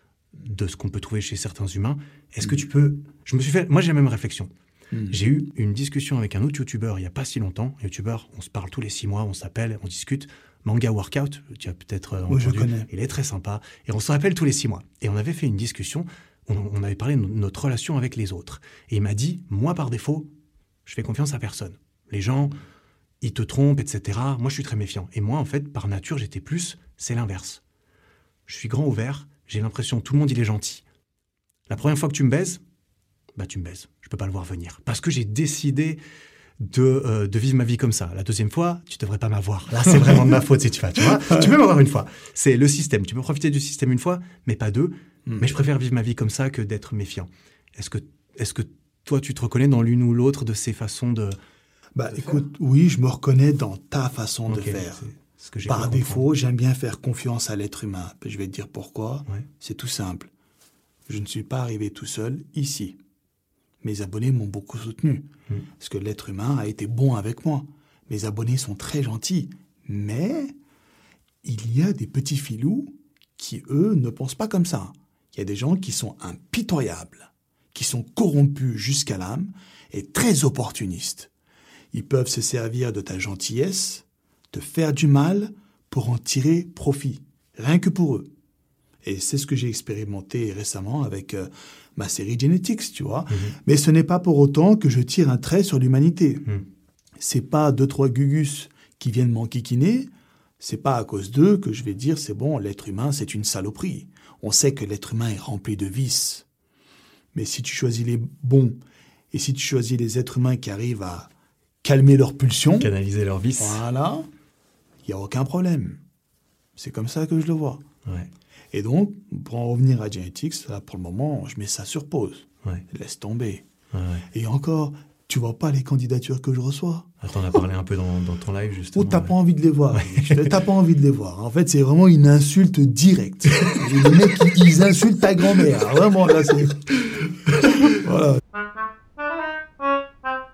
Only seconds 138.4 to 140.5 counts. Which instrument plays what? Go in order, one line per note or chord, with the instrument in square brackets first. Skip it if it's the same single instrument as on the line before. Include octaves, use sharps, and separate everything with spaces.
[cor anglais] G#3
A3
D4
E4
D#4
C#4
C4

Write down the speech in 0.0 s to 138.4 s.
de ce qu'on peut trouver chez certains humains. Est-ce que tu peux... Je me suis fait... Moi, j'ai la même réflexion. Mm. J'ai eu une discussion avec un autre youtubeur il n'y a pas si longtemps. Youtubeur, on se parle tous les six mois, on s'appelle, on discute. Manga Workout, tu as peut-être euh, Oui, je entendu. connais. Il est très sympa. Et on se rappelle tous les six mois. Et on avait fait une discussion, on, on avait parlé de no- notre relation avec les autres. Et il m'a dit, moi par défaut, je fais confiance à personne. Les gens, ils te trompent, etc. Moi, je suis très méfiant. Et moi, en fait, par nature, j'étais plus, c'est l'inverse. Je suis grand ouvert, j'ai l'impression tout le monde, il est gentil. La première fois que tu me baises, bah tu me baises. Je peux pas le voir venir. Parce que j'ai décidé de, euh, de vivre ma vie comme ça. La deuxième fois, tu devrais pas m'avoir. Là, c'est vraiment de ma faute si tu vas, tu vois. Tu peux m'avoir une fois. C'est le système. Tu peux profiter du système une fois, mais pas deux. Mm. Mais je préfère vivre ma vie comme ça que d'être méfiant. Est-ce que, est-ce que toi, tu te reconnais dans l'une ou l'autre de ces façons de. Bah écoute, oui, je me reconnais dans ta façon de faire. ce que Par défaut, j'aime bien faire confiance à l'être humain. Je vais te dire pourquoi. Ouais. C'est tout simple. Je ne suis pas arrivé tout seul ici. Mes abonnés m'ont beaucoup soutenu. Hmm. Parce que l'être humain a été bon avec moi. Mes abonnés sont très gentils. Mais il y a des petits filous qui, eux, ne pensent pas comme ça. Il y a des gens qui sont impitoyables, qui sont corrompus jusqu'à l'âme et très opportunistes. Ils peuvent se servir de ta gentillesse, te faire du mal pour en tirer profit, rien que pour eux. Et c'est ce que j'ai expérimenté récemment avec euh, ma série Genetics, tu vois. Mais ce n'est pas pour autant que je tire un trait sur l'humanité. Mhm. C'est pas deux trois gugus qui viennent m'enquiquiner. C'est pas à cause d'eux que je vais dire c'est bon, l'être humain c'est une saloperie. On sait que l'être humain est rempli de vices. Mais si tu choisis les bons et si tu choisis les êtres humains qui arrivent à calmer leurs pulsions, Canaliser leur vice. voilà, il n'y a aucun problème. C'est comme ça que je le vois. Ouais. Et donc, pour en revenir à Genetics, là, pour le moment, je mets ça sur pause. Ouais. Laisse tomber. ouais. Et encore, tu vois pas les candidatures que je reçois. Attends, on a parlé un peu dans, dans ton live, justement. Ou t'as pas envie de les voir. T'as pas envie de les voir. En fait, c'est vraiment une insulte directe. les mecs, ils insultent ta grand-mère. Vraiment, là, c'est... voilà.